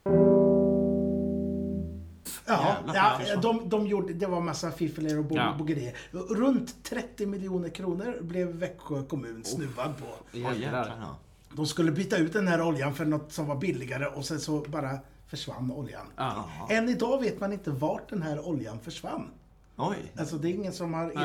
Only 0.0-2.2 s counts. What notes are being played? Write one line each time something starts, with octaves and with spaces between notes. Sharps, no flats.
E2 G3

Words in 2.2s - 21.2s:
Jävlar, ja försvann. de, de gjorde, det var massa fiffel och bo- Ja. bogerier. Runt 30 miljoner kronor blev Växjö kommun snuvad på. Jäklar. Ja. De skulle byta ut den här oljan för något som var billigare och sen så bara försvann oljan. Ja. Än idag vet man inte vart den här oljan försvann. Oj. Alltså det är ingen som har Nej.